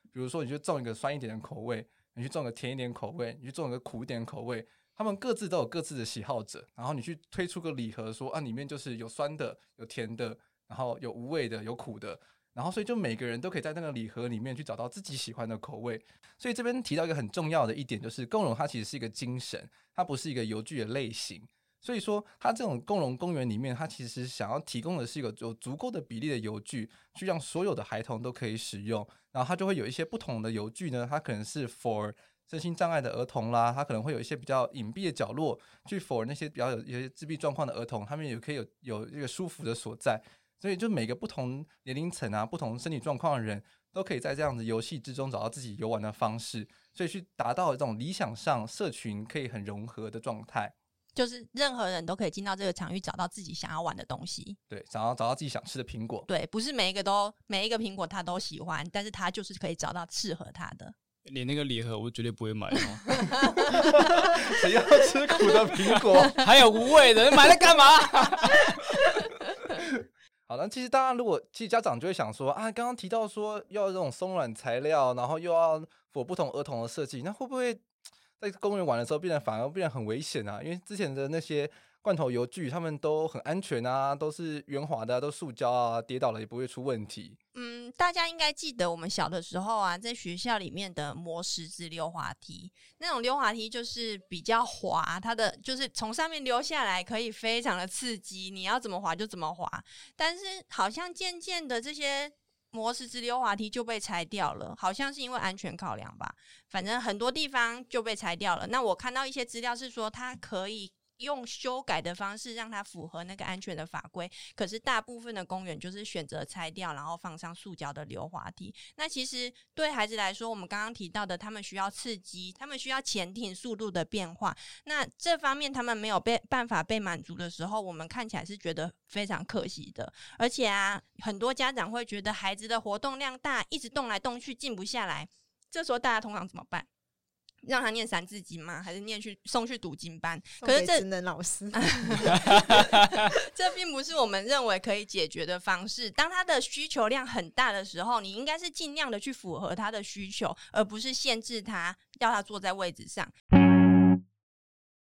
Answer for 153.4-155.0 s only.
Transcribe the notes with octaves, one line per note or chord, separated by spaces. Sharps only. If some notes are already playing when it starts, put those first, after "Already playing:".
G#2 F#3 C#4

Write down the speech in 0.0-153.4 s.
比如说，你去种一个酸一点的口味，你去种个甜一点口味，你去种一个苦一点口味，他们各自都有各自的喜好者。然后你去推出个礼盒，说啊，里面就是有酸的，有甜的。然后有无味的，有苦的，然后所以就每个人都可以在那个礼盒里面去找到自己喜欢的口味。所以这边提到一个很重要的一点，就是共融它其实是一个精神，它不是一个游具的类型。所以说，它这种共融公园里面，它其实想要提供的是一个有足够的比例的游具，去让所有的孩童都可以使用。然后它就会有一些不同的游具呢，它可能是 for 身心障碍的儿童啦，它可能会有一些比较隐蔽的角落，去 for 那些比较有一些自闭状况的儿童，他们也可以有有一个舒服的所在。所以，就每个不同年龄层啊、不同身体状况的人，都可以在这样子游戏之中找到自己游玩的方式，所以去达到这种理想上社群可以很融合的状态。就是任何人都可以进到这个场域，找到自己想要玩的东西。对，找到找到自己想吃的苹果。对，不是每一个都每一个苹果他都喜欢，但是他就是可以找到适合他的。连那个礼盒我绝对不会买哦。谁要吃苦的苹果？还有无味的，买来干嘛？好，那其实大家如果其实家长就会想说啊，刚刚提到说要这种松软材料，然后又要符合不同儿童的设计，那会不会在公园玩的时候变得反而变得很危险啊？因为之前的那些。罐头油具，他们都很安全啊，都是圆滑的，都塑胶啊，跌倒了也不会出问题。嗯，大家应该记得我们小的时候啊，在学校里面的磨石子溜滑梯，那种溜滑梯就是比较滑，它的就是从上面溜下来可以非常的刺激，你要怎么滑就怎么滑。但是好像渐渐的这些磨石子溜滑梯就被拆掉了，好像是因为安全考量吧。反正很多地方就被拆掉了。那我看到一些资料是说它可以。用修改的方式让它符合那个安全的法规，可是大部分的公园就是选择拆掉，然后放上塑胶的溜滑梯。那其实对孩子来说，我们刚刚提到的，他们需要刺激，他们需要潜艇速度的变化。那这方面他们没有被办法被满足的时候，我们看起来是觉得非常可惜的。而且啊，很多家长会觉得孩子的活动量大，一直动来动去，静不下来。这时候大家通常怎么办？让他念三字经吗？还是念去送去读经班？可是这职能老师，这并不是我们认为可以解决的方式。当他的需求量很大的时候，你应该是尽量的去符合他的需求，而不是限制他，要他坐在位置上。